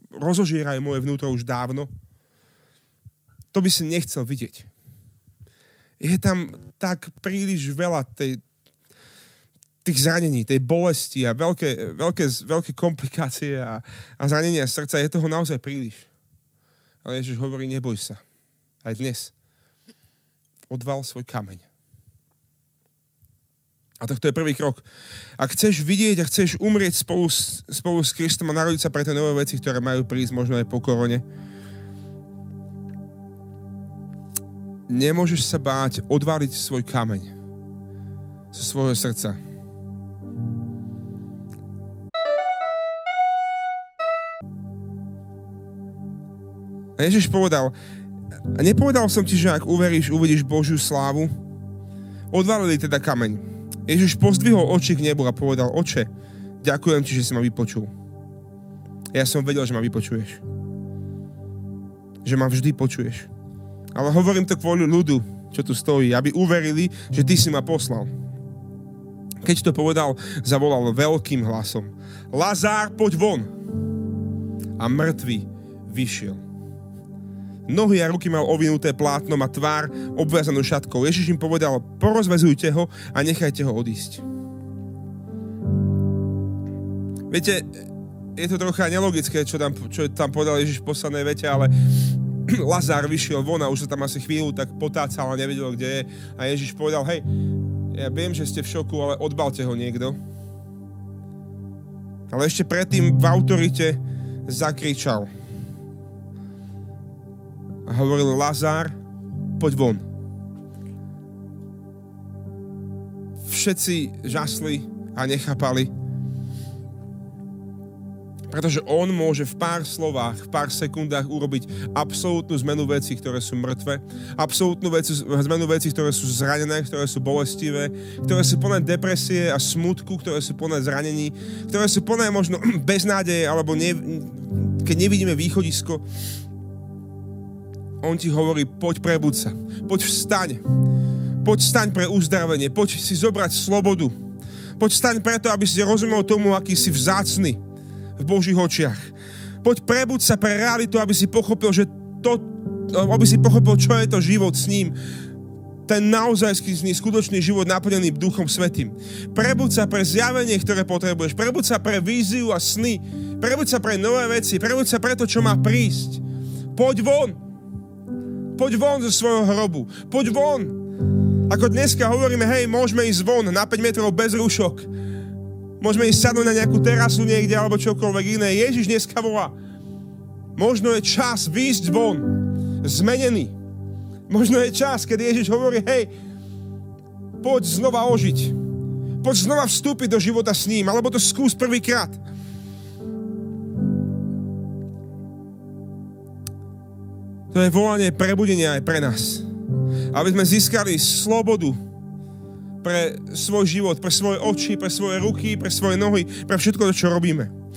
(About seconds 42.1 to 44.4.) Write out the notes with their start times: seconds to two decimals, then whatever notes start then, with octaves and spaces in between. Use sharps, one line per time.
42.14 E5
42.25 D5
42.38 F#5
42.49 F#5
42.61 E5
43.07 F#5
44.00 E5